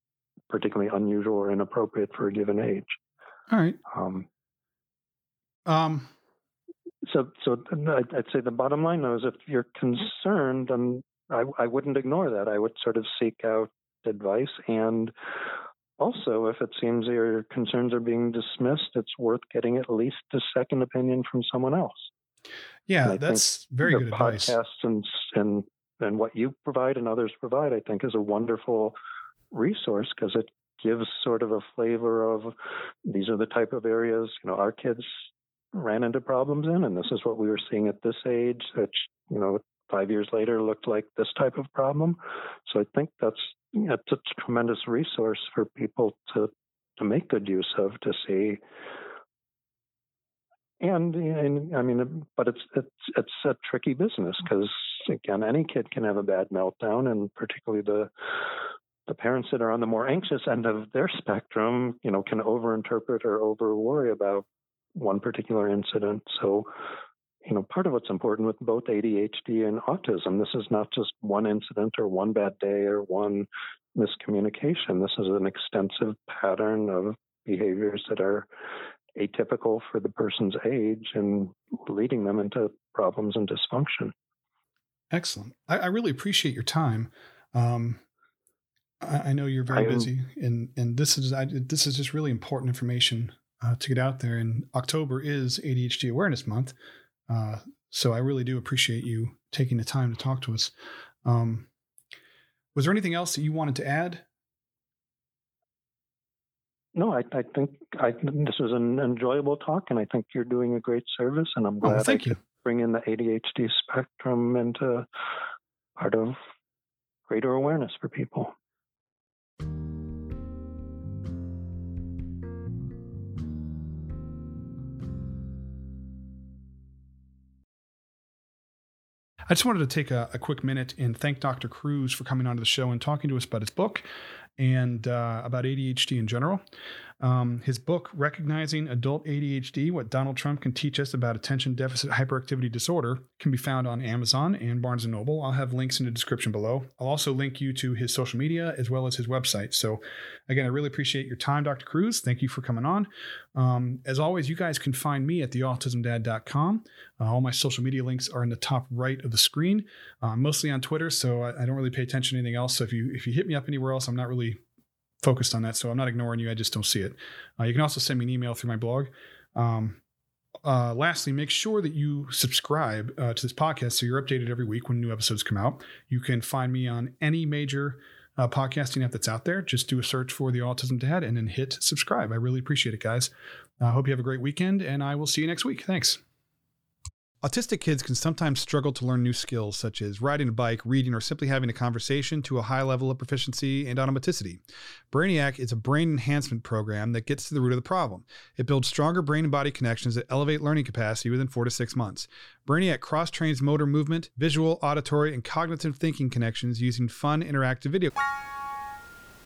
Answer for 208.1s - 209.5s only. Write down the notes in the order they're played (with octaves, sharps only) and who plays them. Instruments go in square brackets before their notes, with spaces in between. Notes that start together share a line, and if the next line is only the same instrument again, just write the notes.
[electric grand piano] G#5 C#6 F6 A#6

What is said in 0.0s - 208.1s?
particularly unusual or inappropriate for a given age. All right. Um, um, so, so I'd say the bottom line though is if you're concerned, then I, I wouldn't ignore that. I would sort of seek out advice and also, if it seems your concerns are being dismissed, it's worth getting at least a second opinion from someone else. Yeah, that's very good advice. Podcasts and and and what you provide and others provide, I think, is a wonderful resource because it gives sort of a flavor of these are the type of areas you know our kids ran into problems in and this is what we were seeing at this age which you know five years later looked like this type of problem. So i think that's it's a tremendous resource for people to to make good use of to see. And, and I mean, but it's it's it's a tricky business because again, any kid can have a bad meltdown, and particularly the the parents that are on the more anxious end of their spectrum, you know, can overinterpret or over worry about one particular incident. So, you know, part of what's important with both ADHD and autism, this is not just one incident or one bad day or one miscommunication. This is an extensive pattern of behaviors that are atypical for the person's age and leading them into problems and dysfunction. Excellent. I, I really appreciate your time. Um, I, I, know you're very am, busy, and and this is I, this is just really important information uh, to get out there. And October is ADHD Awareness Month, uh, so I really do appreciate you taking the time to talk to us. Um, was there anything else that you wanted to add? No, I, I think I, this was an enjoyable talk, and I think you're doing a great service. And I'm oh, glad oh, thank I you. bring in the ADHD spectrum into part of greater awareness for people. I just wanted to take a, a, quick minute and thank Dr. Kruse for coming onto the show and talking to us about his book and uh, about ADHD in general. Um, his book, Recognizing Adult ADHD What Donald Trump Can Teach Us About Attention Deficit Hyperactivity Disorder, can be found on Amazon and Barnes & Noble. I'll have links in the description below. I'll also link you to his social media as well as his website. So, again, I really appreciate your time, Dr. Kruse. Thank you for coming on. Um, as always, you guys can find me at theautismdad.com. Uh, all my social media links are in the top right of the screen. Uh, mostly on Twitter, so I, I don't really pay attention to anything else. So if you if you hit me up anywhere else, I'm not really focused on that. So I'm not ignoring you. I just don't see it. Uh, you can also send me an email through my blog. Um, uh, lastly, make sure that you subscribe uh, to this podcast so you're updated every week when new episodes come out. You can find me on any major uh, podcasting app that's out there. Just do a search for the Autism Dad and then hit subscribe. I really appreciate it, guys. I hope you have a great weekend, and I will see you next week. Thanks. Autistic kids can sometimes struggle to learn new skills such as riding a bike, reading, or simply having a conversation to a high level of proficiency and automaticity. BrainyAct is a brain enhancement program that gets to the root of the problem. It builds stronger brain and body connections that elevate learning capacity within four to six months. BrainyAct cross trains motor movement, visual, auditory, and cognitive thinking connections using fun, interactive video